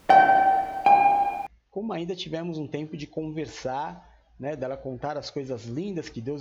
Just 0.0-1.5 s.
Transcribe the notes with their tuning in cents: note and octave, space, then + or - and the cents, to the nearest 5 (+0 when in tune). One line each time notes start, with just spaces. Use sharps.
G5 -25
G5 +45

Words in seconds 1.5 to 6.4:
como ainda tivemos um tempo de conversar, né, dela contar as coisas lindas que Deus